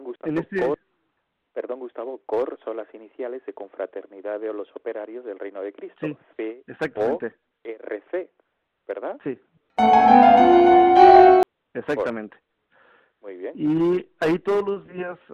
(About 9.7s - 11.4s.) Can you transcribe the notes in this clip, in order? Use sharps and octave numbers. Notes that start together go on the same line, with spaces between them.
A3 F#5
G#5
B3 G5
F5
F4 F#5
F#5
F#5
F#4 G5
E5
F5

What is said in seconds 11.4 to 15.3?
exactamente. Muy bien. Y ahí todos los días,